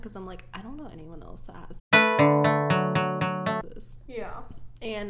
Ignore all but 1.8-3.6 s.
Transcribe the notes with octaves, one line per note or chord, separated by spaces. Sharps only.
A3 B4
D3
A3
F#3
F#3
F#3
A3